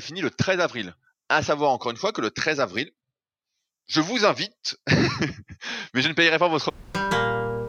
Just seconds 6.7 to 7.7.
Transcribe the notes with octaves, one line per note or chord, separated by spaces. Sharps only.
G3
A#2 A#3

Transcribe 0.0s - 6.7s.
fini le 13 avril. À savoir encore une fois que le 13 avril, je vous invite, mais je ne payerai pas votre